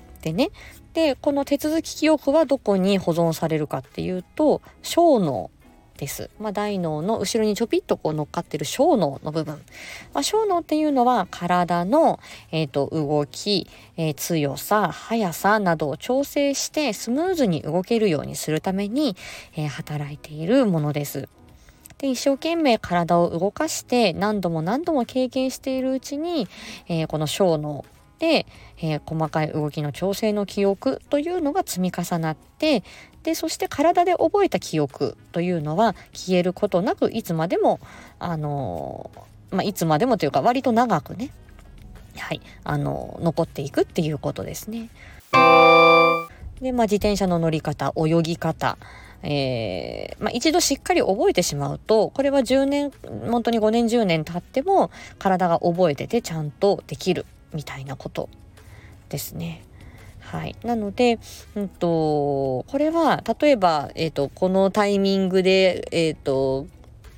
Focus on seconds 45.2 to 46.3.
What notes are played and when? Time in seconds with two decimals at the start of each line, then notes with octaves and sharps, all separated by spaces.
45.34 E3 C4 D6